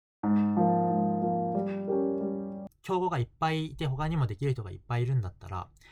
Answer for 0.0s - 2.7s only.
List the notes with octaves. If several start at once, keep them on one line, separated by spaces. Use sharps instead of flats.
G#2
F3 A#3
G#2
F3 A#3
G3
C#4 G4 A#4
G3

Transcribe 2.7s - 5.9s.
競合がいっぱいいて他にもできる人がいっぱいいるんだったら、